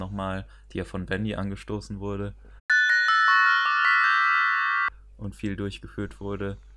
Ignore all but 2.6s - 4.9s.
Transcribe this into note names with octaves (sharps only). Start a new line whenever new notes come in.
F#6 A6
F#6 A#6
E6
C#6
F6
D6
C#6 B6
G6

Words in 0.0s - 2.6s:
nochmal, die ja von Bendy angestoßen wurde